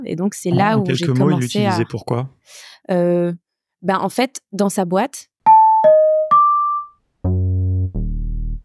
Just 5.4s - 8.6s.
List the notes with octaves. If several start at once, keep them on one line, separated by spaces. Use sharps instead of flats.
A5
D#5
D6
F#2
D#1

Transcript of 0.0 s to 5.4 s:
Et donc c'est là où j'ai commencé mots, il l'utilisait pourquoi ben en fait dans sa boîte.